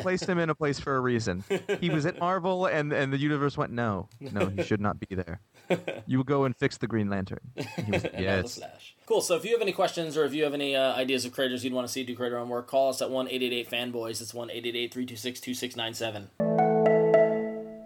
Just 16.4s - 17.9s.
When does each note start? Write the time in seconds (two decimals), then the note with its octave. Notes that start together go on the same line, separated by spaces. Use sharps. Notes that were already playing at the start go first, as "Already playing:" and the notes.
Already playing: E3 A3 D5
16.59 F#5
16.86 E5
17.14 E5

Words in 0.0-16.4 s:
has placed him in a place for a reason. he was at Marvel, and and the universe went, no, no, he should not be there. You will go and fix the Green Lantern. He was, yes. Cool. So if you have any questions or if you have any uh, ideas of creators you'd want to see do creator on work, call us at one eight eight eight fanboys. It's one eight eight eight three two six two six nine seven.